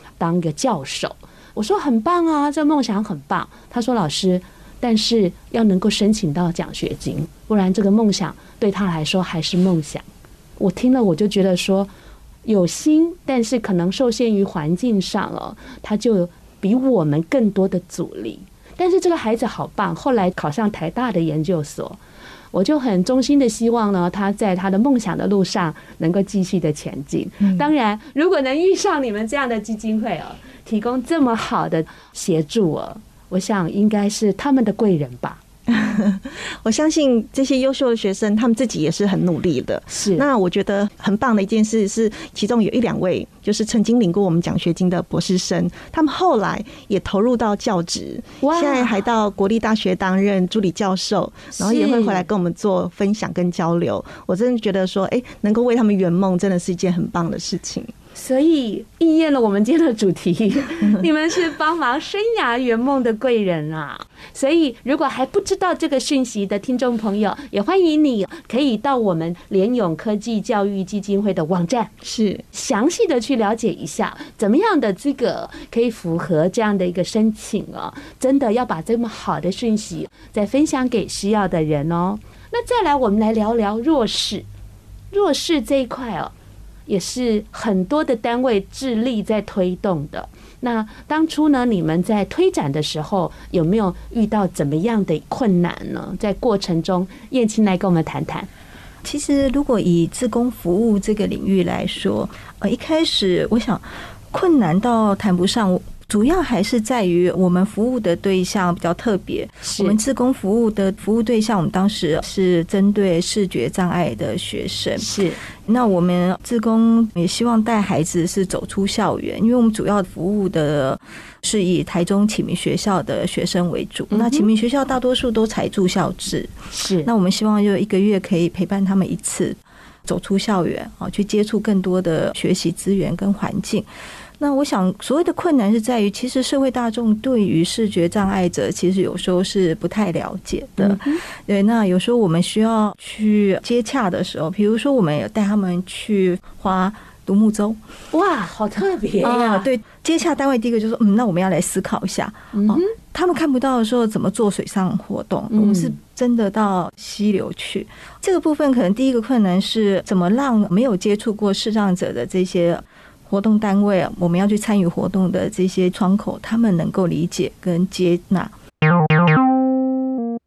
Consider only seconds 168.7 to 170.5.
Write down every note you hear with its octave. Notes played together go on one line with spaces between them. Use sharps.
D#3
F3
D#3
D#3
F3
D#3
C4
A#3